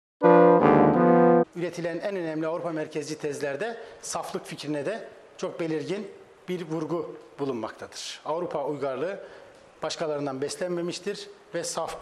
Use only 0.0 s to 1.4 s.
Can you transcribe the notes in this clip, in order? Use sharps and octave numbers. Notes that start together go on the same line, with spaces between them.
F3 D4 B4
D#2 G#2 D3
F3 B3